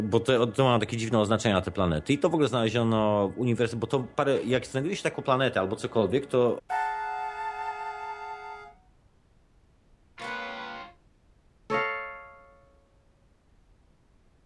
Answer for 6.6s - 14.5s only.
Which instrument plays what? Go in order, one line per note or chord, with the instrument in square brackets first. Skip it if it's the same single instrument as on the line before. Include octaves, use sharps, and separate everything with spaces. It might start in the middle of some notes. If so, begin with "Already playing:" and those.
[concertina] G#4 F5 [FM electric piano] F#5 A#5 [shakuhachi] A5
[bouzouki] A#3 B3 G5 [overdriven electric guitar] F4 C#5 [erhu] B4
[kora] A4 C#5 D#5 F5